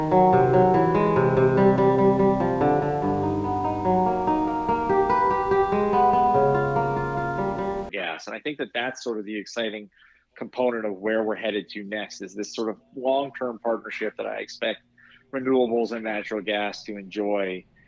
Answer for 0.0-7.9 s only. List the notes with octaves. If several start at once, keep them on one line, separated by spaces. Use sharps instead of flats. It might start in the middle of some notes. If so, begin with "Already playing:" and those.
Already playing: D#3
F#3
C3
F#3
E3
G#3
C3
C3
G3
G3
G3
G3
F3
D3
D3
G2
D#4
B3
D#4
F#3
A#3
D#4
A#3
A#3
G4
B4
G4
G4
G#3
B3
B3
C#3
F4
A#3
F4
F4
G3
G3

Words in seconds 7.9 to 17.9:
gas. And I think that that's sort of the exciting component of where we're headed to next is this sort of long-term partnership that I expect renewables and natural gas to enjoy